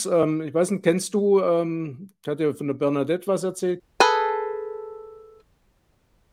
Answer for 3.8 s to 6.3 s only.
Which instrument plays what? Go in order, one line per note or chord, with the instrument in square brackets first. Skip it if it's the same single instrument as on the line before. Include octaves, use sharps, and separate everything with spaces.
[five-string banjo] G#4 A4 B4 G#5